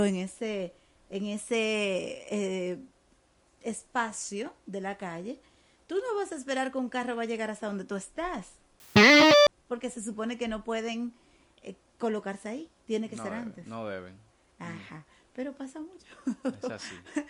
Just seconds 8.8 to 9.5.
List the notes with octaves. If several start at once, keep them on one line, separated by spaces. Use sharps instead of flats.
G#3
D4
D#4
D5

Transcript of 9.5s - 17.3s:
porque se supone que no pueden eh, colocarse ahí, tiene que no ser deben, antes. No deben. Ajá, pero pasa mucho. Es así.